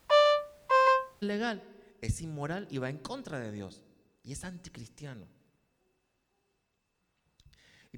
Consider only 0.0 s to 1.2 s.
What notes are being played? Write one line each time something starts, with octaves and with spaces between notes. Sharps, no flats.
D5
C5